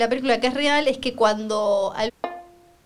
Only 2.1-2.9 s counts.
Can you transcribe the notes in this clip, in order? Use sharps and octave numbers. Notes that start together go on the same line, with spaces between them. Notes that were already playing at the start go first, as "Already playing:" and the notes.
F4